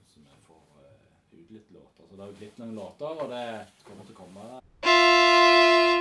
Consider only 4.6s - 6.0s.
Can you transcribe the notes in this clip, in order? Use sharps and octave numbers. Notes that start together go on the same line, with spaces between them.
F4 E5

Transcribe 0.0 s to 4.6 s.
som jeg får eh, ut litt låter. Så det har jo blitt noen låter, og det kommer til å komme